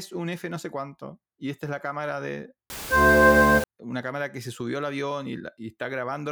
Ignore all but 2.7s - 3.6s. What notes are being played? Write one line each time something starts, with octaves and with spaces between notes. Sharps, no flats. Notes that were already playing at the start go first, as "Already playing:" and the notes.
D2 C5